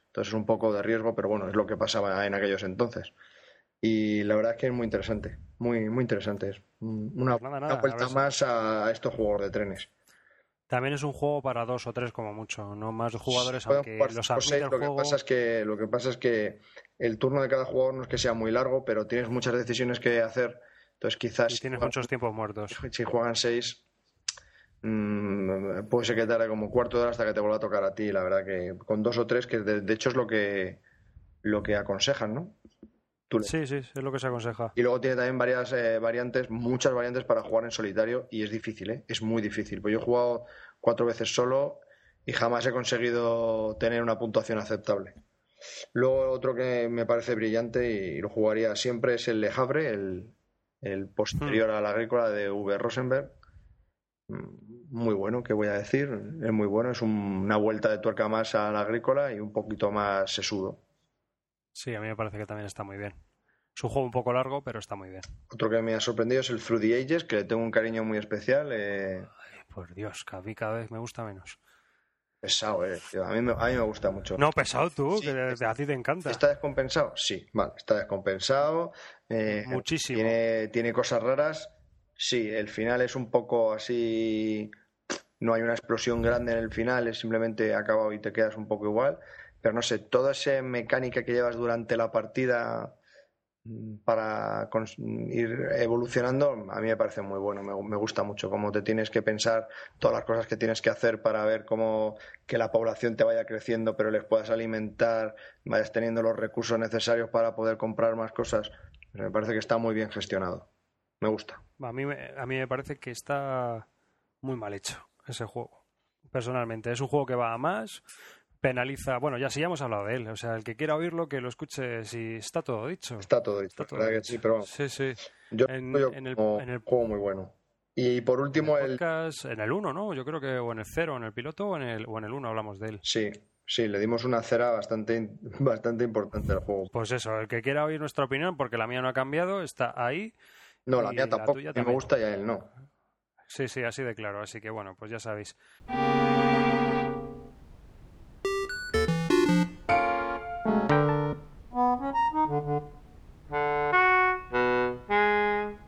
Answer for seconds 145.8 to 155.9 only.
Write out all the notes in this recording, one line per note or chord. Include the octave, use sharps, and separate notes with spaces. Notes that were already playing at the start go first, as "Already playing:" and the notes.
C#3 A#3 B3 G4 A#4
G4
F#6
D#2 A4 A6
E3
D4 F4 F#4
F3 D4
A#3 C#4 F4 A4 F5 C#7 D7
B2 F#3 G#3 A3 C#4
D3 A#4 B4 G5 A#5
A5
B3
C#4
A#5
D#4
D3
D3
D3
F#4
B2
G#3